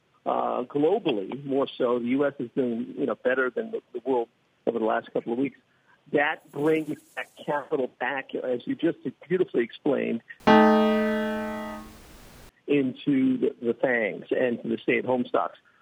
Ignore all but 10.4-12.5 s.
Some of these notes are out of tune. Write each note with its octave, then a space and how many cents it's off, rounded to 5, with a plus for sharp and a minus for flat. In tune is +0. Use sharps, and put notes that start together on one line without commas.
A3 -15 D#4 +0 G5 +0